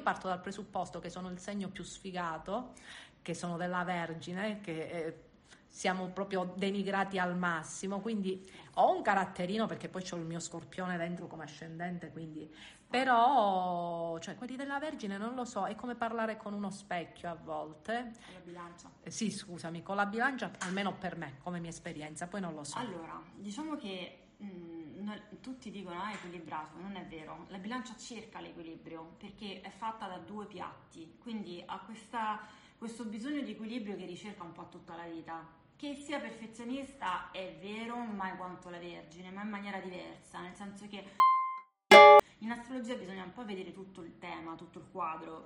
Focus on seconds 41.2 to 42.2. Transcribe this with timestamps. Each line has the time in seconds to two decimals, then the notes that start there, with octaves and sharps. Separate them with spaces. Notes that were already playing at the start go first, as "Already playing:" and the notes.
Already playing: C6
41.91 G#4 D5